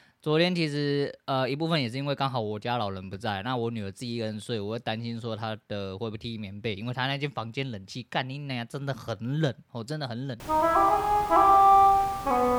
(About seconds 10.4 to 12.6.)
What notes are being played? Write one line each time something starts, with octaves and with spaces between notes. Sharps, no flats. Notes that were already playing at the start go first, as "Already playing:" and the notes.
D#4
E4
G4
G#4
E4
G4
C#4
B3